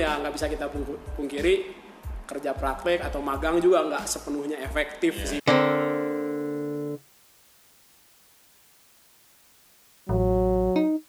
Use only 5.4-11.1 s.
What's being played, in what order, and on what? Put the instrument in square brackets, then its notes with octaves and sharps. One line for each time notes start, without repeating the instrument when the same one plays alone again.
[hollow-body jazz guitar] D3 A#3 C4
[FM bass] A1 [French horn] F#3
[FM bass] D#4